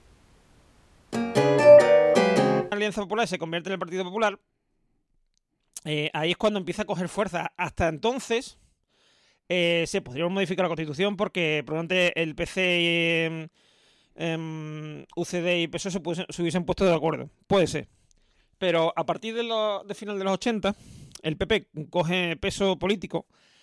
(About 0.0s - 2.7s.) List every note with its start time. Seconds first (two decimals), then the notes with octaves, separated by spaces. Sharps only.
1.13 F#2 A#3
1.35 G#2 C#3 D4 G#4 B4
1.58 F#2 B2 D5 A5
1.80 D#2 D#4 A#4 B4 D5 F#5
2.15 F#3 G#3 G4 B4 E5 F5
2.36 C#3 E3 G#3 C4 F#4